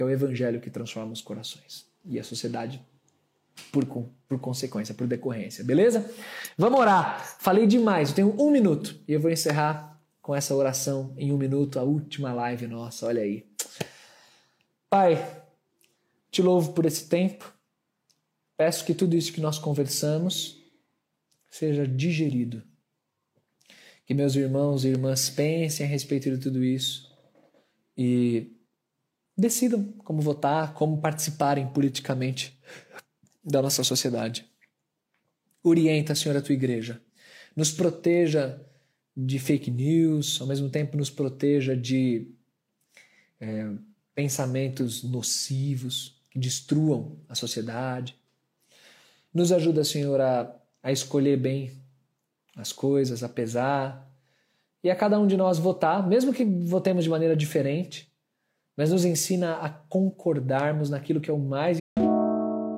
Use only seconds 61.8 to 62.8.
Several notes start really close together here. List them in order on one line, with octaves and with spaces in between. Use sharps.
A3 F#4 D#4